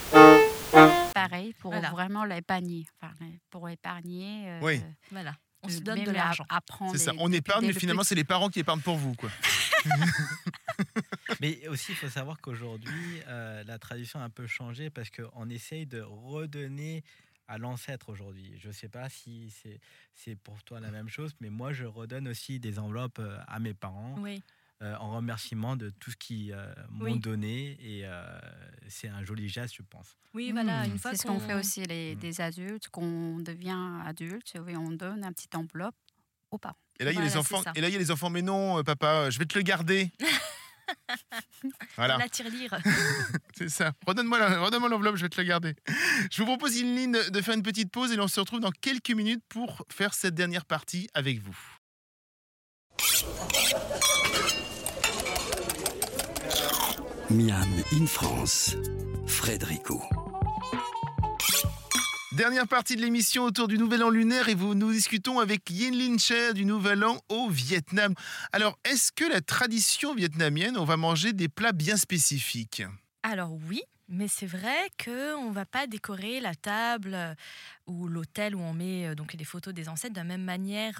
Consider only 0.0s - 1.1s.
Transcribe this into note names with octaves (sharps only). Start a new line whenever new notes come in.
D#3 A4
D#3 F4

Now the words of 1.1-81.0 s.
pareil, pour Voilà. vraiment l'épargner. Enfin, pour épargner. euh, Oui. Voilà, on se donne de l'argent. C'est ça. On épargne, mais le finalement, c'est les parents qui épargnent pour vous, quoi. Mais aussi, il faut savoir qu'aujourd'hui, euh, la tradition a un peu changé parce qu'on essaye de redonner à l'ancêtre aujourd'hui. Je ne sais pas si c'est pour toi la même chose, mais moi, je redonne aussi des enveloppes euh, à mes parents. Oui. Euh, en remerciement de tout ce qu'ils euh, m'ont Oui. donné. Et euh, c'est un joli geste, je pense. Oui, voilà, Mmh. une fois C'est ce qu'on fait aussi les, Mm. des adultes, qu'on devient adulte, et on donne un petit enveloppe aux parents. Et là, il y a Voilà, les enfants. Et là, il y a les enfants. Mais non, euh, papa, je vais te le garder. voilà. La tirelire. C'est ça. Redonne-moi l'enveloppe, je vais te la garder. Je vous propose, Inline, de de faire une petite pause et on se retrouve dans quelques minutes pour faire cette dernière partie avec vous. Miam in France. Frédérico. Dernière partie de l'émission autour du Nouvel An lunaire et vous, nous discutons avec Yin Lin Che du Nouvel An au Vietnam. Alors, est-ce que la tradition vietnamienne, on va manger des plats bien spécifiques? Alors oui, mais c'est vrai que on va pas décorer la table euh, ou l'hôtel où on met euh, donc les photos des ancêtres de la même manière